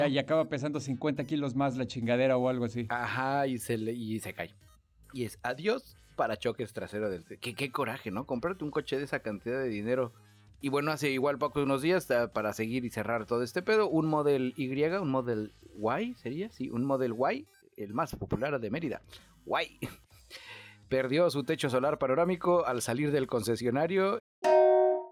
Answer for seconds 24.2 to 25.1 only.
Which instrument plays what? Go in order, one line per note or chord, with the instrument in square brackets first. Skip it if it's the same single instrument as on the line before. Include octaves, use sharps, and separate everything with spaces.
[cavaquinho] D#4 [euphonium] F#4 [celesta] E5 F5 A#5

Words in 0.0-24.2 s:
Ya, y acaba pesando 50 kilos más la chingadera o algo así. Ajá, y se, le, y se cae. Y es adiós para choques trasero del... Qué, qué coraje, ¿no? Comprarte un coche de esa cantidad de dinero. Y bueno, hace igual poco unos días, para seguir y cerrar todo este pedo, un Model Y, un Model Y, ¿sería? Sí, un Model Y, el más popular de Mérida. Y. Perdió su techo solar panorámico al salir del concesionario.